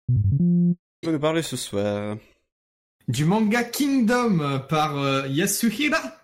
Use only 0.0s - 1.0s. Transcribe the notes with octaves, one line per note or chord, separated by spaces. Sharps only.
B2
G#2
G2
C#3
F3